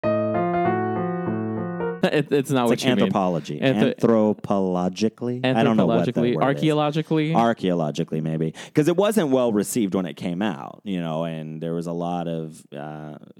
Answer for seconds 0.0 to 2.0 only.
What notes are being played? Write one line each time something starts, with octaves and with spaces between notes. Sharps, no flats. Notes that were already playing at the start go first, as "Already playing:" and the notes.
A2 D#5
F3 F4
F4
A2 F#4
F3
A2
F3
A#4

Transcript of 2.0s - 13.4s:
not, it, it's not it's what like you mean. anthropology Anthro- anthropologically i don't know what that Anthropologically, word is. archaeologically. archaeologically maybe because it wasn't well received when it came out you know and there was a lot of uh,